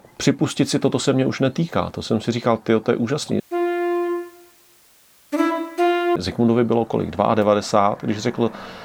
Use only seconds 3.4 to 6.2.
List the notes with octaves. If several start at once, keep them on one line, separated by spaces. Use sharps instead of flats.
F4
D4
E4
F4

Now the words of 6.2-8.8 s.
Zikmundovi bylo kolik? 92, když řekl,